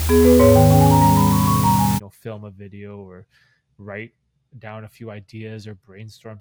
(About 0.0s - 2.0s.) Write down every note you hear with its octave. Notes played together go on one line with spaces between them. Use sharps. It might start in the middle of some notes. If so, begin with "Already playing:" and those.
Already playing: D#2
B3 G#4
B3 B4
G#2 C#5
D#3 G5
C#4 G5
G#5
C#4 A#5
G3 A#5
G3 B5
B2 C#6
B5
B2 C#6
G3 A#5
G3 G#5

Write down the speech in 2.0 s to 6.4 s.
know film a video or write down a few ideas or brainstorm